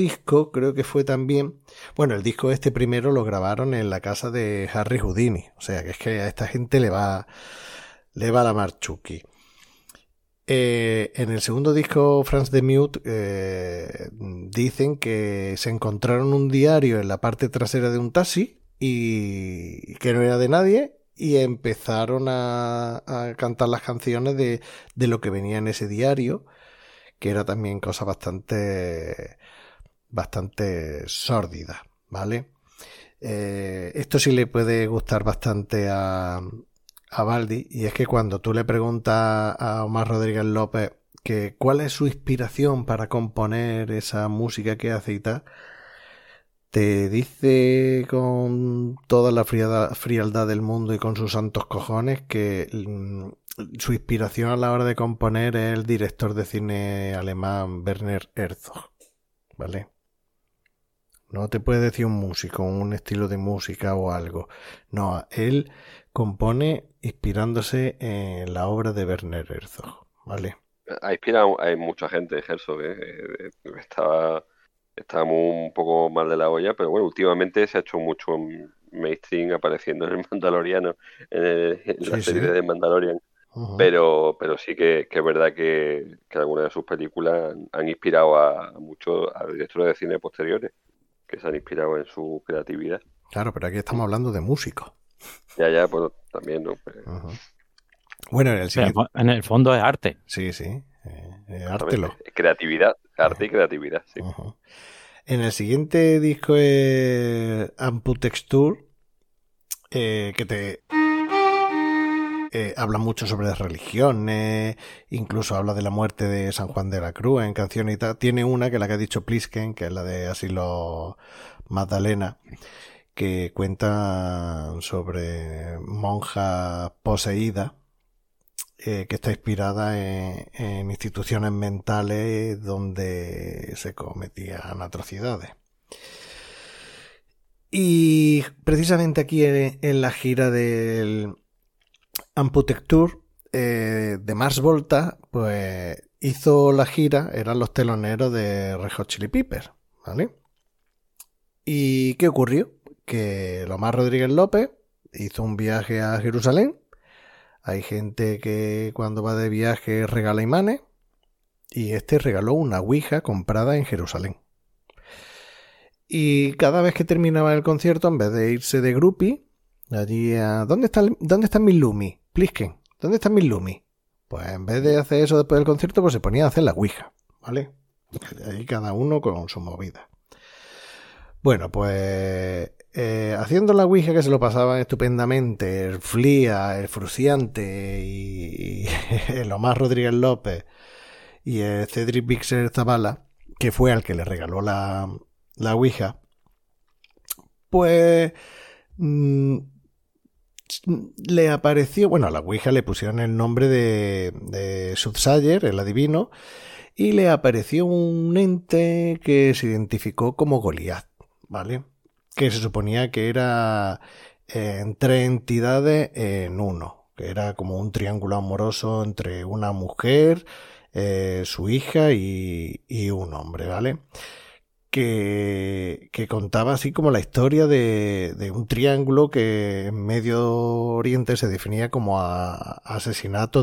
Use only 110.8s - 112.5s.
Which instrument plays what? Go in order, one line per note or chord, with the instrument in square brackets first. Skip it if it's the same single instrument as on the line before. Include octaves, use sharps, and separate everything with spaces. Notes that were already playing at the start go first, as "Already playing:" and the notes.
[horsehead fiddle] D#4
G4
D#4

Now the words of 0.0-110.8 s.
disco creo que fue también... Bueno, el disco este primero lo grabaron en la casa de Harry Houdini. O sea, que es que a esta gente le va, le va la marchuki. Eh, en el segundo disco, Franz de Mute, eh, dicen que se encontraron un diario en la parte trasera de un taxi y que no era de nadie y empezaron a, cantar las canciones de, de lo que venía en ese diario, que era también cosa bastante, bastante sórdida, ¿vale? Eh, esto sí le puede gustar bastante a, a Baldi, y es que cuando tú le preguntas a Omar Rodríguez López que cuál es su inspiración para componer esa música que hace y tal, te dice con toda la frialdad, del mundo y con sus santos cojones que mm, su inspiración a la hora de componer es el director de cine alemán Werner Herzog, ¿vale? No te puede decir un músico, un estilo de música o algo. No, él compone inspirándose en la obra de Werner Herzog, ¿vale? Ha inspirado a mucha gente, Herzog, ¿eh? Eh, Estaba, estaba muy- un poco mal de la olla, pero bueno, últimamente se ha hecho mucho mainstream apareciendo en el Mandaloriano, en, el- en la Sí, serie sí. de Mandalorian. Pero, pero sí que, que es verdad que, que algunas de sus películas han, inspirado a, a muchos a directores de cine posteriores que se han inspirado en su creatividad. Claro, pero aquí estamos hablando de músicos. Ya, ya, bueno, también, ¿no? Pues. Bueno, en el siguiente... en el fondo es arte. Sí, sí. eh, eh, hártelo. Creatividad, arte y creatividad, sí. En el siguiente disco Amputexture, eh, que te